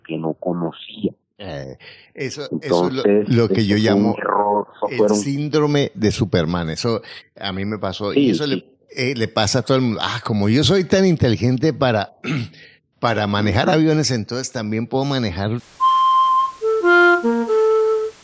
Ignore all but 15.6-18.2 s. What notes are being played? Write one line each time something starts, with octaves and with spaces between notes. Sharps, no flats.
C6
A4
F4
A#3
A4